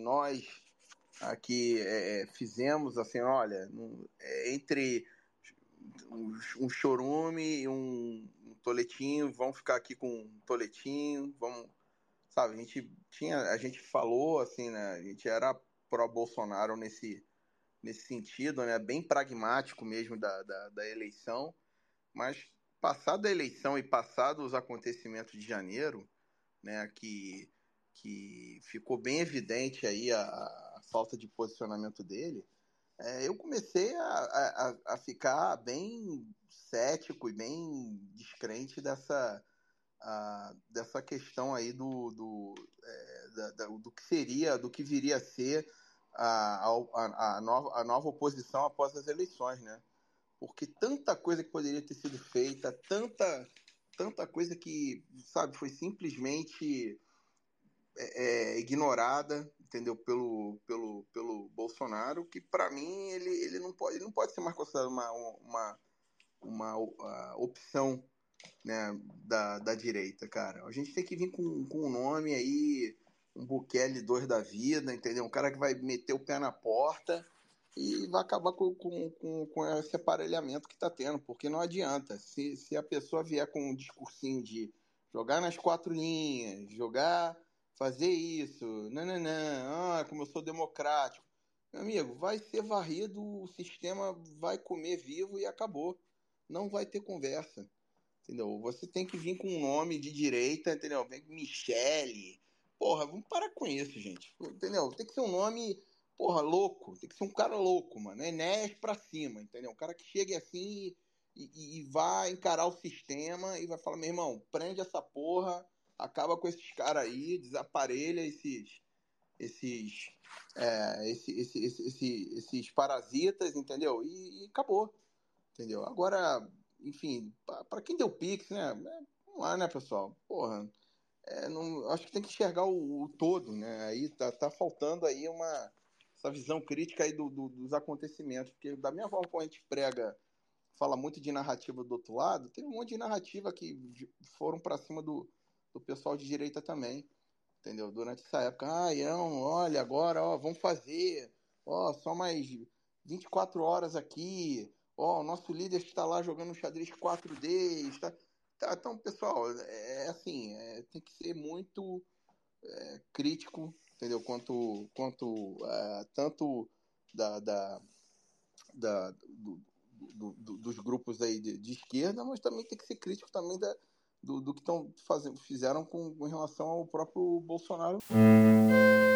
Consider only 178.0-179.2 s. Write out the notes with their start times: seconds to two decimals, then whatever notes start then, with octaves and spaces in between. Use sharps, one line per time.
178.11 A2
178.70 C5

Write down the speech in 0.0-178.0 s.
nós aqui é, é fizemos assim, olha, é, entre um, um chorume e um, um, toletinho, vamos ficar aqui com um toletinho, vamos, sabe, a gente tinha, a gente falou assim, né, a gente era pró-Bolsonaro nesse, nesse sentido, né, bem pragmático mesmo da, da, da eleição, mas passada a eleição e passado os acontecimentos de janeiro, né, que, que ficou bem evidente aí a, a falta de posicionamento dele, é, eu comecei a, a, a, ficar bem cético e bem descrente dessa, a, dessa questão aí do, do, é, da, do que seria, do que viria a ser a, a, a, nova, a nova oposição após as eleições, né? porque tanta coisa que poderia ter sido feita, tanta, tanta coisa que, sabe, foi simplesmente é, é ignorada, entendeu, pelo, pelo, pelo Bolsonaro, que para mim ele, ele, não pode, ele não pode ser mais considerado uma, uma, uma, uma opção né, da, da direita, cara. A gente tem que vir com, com um nome aí, um Bukele 2 da vida, entendeu? Um cara que vai meter o pé na porta e vai acabar com, com, com, com esse aparelhamento que está tendo, porque não adianta. Se, se a pessoa vier com um discursinho de jogar nas quatro linhas, jogar, fazer isso, não, ah, como eu sou democrático, meu amigo, vai ser varrido, o sistema vai comer vivo e acabou. Não vai ter conversa. Entendeu? Você tem que vir com um nome de direita, entendeu? Vem Michele. Porra, vamos parar com isso, gente. Entendeu? Tem que ser um nome porra, louco. Tem que ser um cara louco, mano. Enéas pra cima, entendeu? Um cara que chegue assim e, e, e vai encarar o sistema e vai falar, meu irmão, prende essa porra, acaba com esses caras aí, desaparelha esses esses é, esse, esse, esse, esses parasitas, entendeu? E, e, acabou, entendeu? Agora, enfim, para quem deu pix, né? É, vamos lá, né, pessoal? Porra, é, não, acho que tem que enxergar o, o, todo, né? Aí tá, tá faltando aí uma essa visão crítica aí do, do, dos acontecimentos, porque da minha forma como a gente prega, fala muito de narrativa do outro lado, tem um monte de narrativa que foram para cima do, do pessoal de direita também, entendeu? Durante essa época, ah, Ião, olha, agora, ó, vamos fazer, ó, só mais 24 horas aqui, ó, o nosso líder está lá jogando xadrez 4D, está... Tá, então, pessoal, é, é assim, é, tem que ser muito é, crítico entendeu? Quanto, quanto uh, tanto da, da, da do, do, do, dos grupos aí de, de, esquerda, mas também tem que ser crítico também da, do, do que estão fazendo, fizeram com, relação ao próprio Bolsonaro